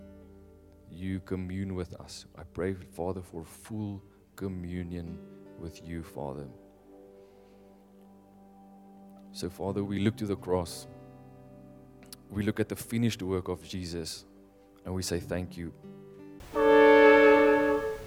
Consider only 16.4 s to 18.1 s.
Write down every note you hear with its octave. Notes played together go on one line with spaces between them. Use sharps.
D4 A4 C#5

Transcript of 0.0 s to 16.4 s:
You commune with us. I pray, Father, for full communion with you, Father. So, Father, we look to the cross. We look at the finished work of Jesus and we say thank you.